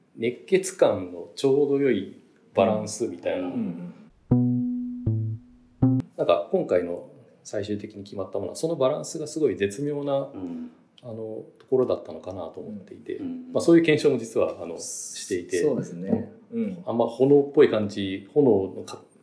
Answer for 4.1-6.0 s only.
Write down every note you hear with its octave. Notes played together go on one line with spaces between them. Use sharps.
B2 B3
A2
B2 C4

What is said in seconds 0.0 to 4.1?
熱血感のちょうど良いバランスみたいな、うん。うん